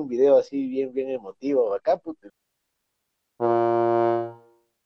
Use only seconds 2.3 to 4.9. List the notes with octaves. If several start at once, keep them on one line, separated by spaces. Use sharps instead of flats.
A#2